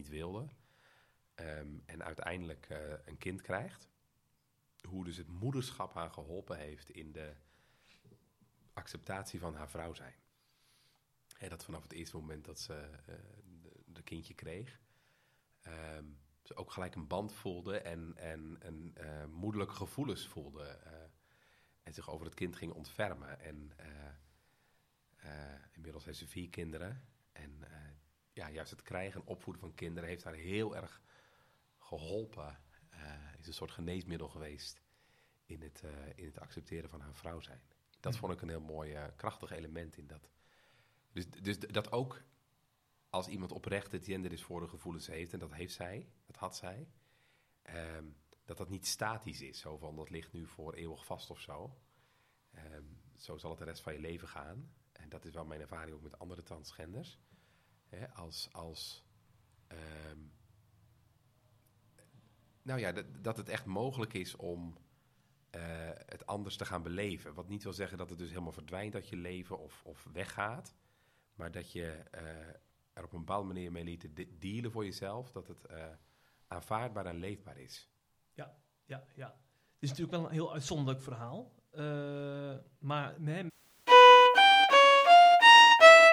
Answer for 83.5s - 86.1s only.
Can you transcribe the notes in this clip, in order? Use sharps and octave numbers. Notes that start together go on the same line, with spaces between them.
B4
G5
C#5
F5
A#5
E5